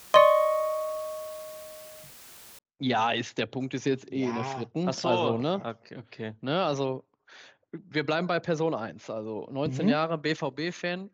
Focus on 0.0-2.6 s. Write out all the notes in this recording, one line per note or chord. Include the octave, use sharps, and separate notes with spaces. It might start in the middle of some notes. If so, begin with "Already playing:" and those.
D5 D#5 C6 C#6